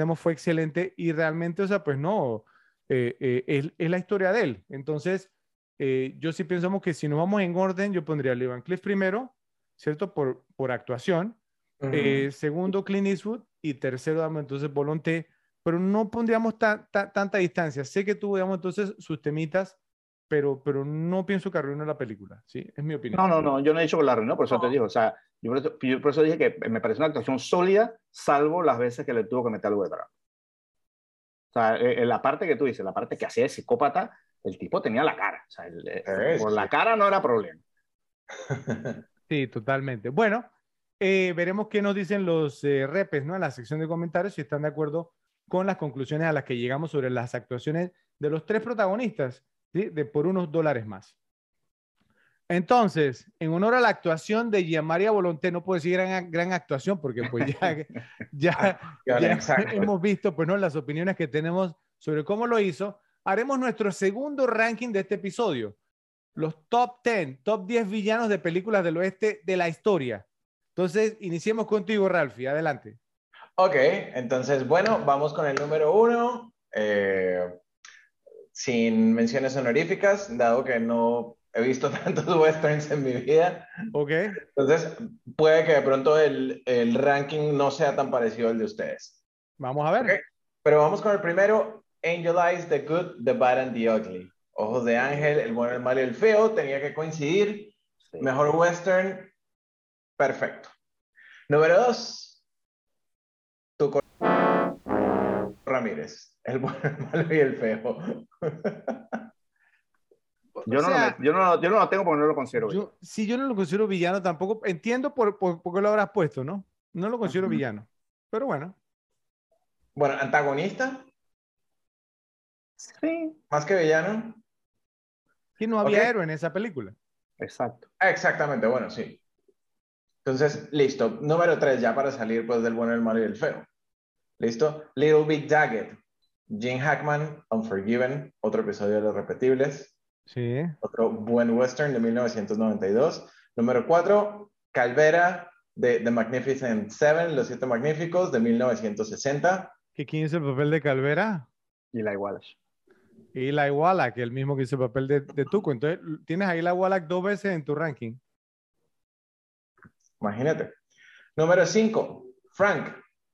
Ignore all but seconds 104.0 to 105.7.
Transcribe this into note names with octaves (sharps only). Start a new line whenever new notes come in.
D3 F3 F#3 A3 B3 C#4
C2 G#2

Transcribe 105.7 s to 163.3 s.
Ramírez, El Bueno, el Malo y el Feo. Yo, no lo, yo, no, yo no lo tengo porque no lo considero yo, Si yo no lo considero villano tampoco, entiendo por, por, qué lo habrás puesto, ¿no? No lo considero villano, pero bueno. Bueno, antagonista. Sí. Más que villano. Que no había héroe en esa película. Exacto. Exactamente, bueno, sí. Entonces, listo. Número tres, ya para salir pues del bueno, el malo y el feo. ¿Listo? Little Big Daggett. Gene Hackman, Unforgiven, otro episodio de Los Repetibles. Sí. Otro buen western de 1992. Número cuatro, Calvera de The Magnificent Seven, Los Siete Magníficos de 1960. ¿Qué quién hizo el papel de Calvera? Y la Wallace. Y la Wallach, que es el mismo que hizo el papel de, de Tuco. Entonces, tienes ahí la Wallach dos veces en tu ranking. Imagínate. Número 5, Frank.